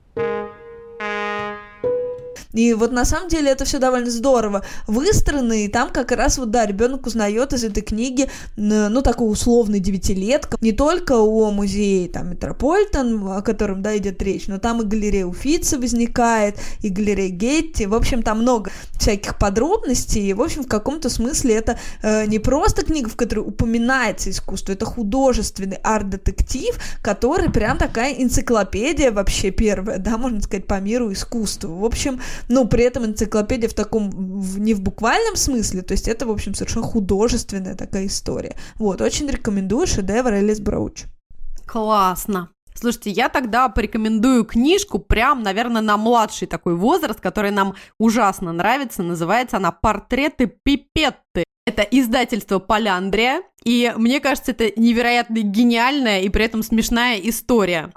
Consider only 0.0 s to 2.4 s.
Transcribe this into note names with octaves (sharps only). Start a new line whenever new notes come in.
G#3 A#4
G#3
B4